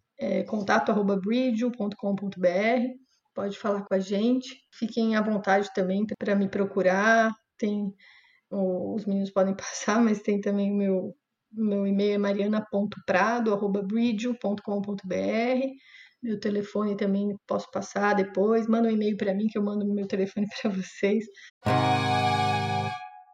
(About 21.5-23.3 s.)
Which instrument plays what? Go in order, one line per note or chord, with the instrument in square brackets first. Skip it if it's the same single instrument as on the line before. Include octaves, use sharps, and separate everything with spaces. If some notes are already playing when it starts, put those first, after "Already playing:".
[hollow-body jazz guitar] G#2 C3 D#3 [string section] F#5 G#5 D6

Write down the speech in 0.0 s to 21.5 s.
é, contato@bridge.com.br. Pode falar com a gente. Fiquem à vontade também para me procurar. Tem os meninos podem passar, mas tem também o meu meu e-mail é. Meu telefone também posso passar depois. Manda um e-mail para mim que eu mando meu telefone para vocês